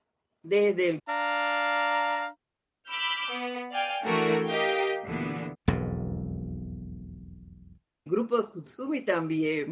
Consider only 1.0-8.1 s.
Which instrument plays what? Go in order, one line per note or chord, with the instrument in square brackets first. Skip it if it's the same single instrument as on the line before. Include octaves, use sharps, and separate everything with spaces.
[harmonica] D4 F5 A#5
[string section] B5 D6 E6 F6 G6
B3
D5 F5 G5 G#5
E3 A3 D4 E4 F#4 A#4
G4 A#4 D#5 F5 G5
D2 A#2 D3 E3 B3
[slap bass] E1 B1 F2 G#2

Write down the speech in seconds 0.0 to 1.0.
desde el